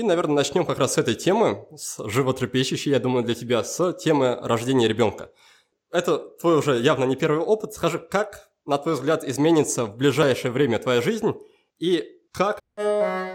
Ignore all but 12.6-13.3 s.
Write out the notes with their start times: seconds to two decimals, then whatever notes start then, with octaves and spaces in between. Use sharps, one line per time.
12.78 G#3
13.01 F#3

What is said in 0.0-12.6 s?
наверное, начнем как раз с этой темы, с животрепещущей, я думаю, для тебя, с темы рождения ребенка. Это твой уже явно не первый опыт. Скажи, как, на твой взгляд, изменится в ближайшее время твоя жизнь и как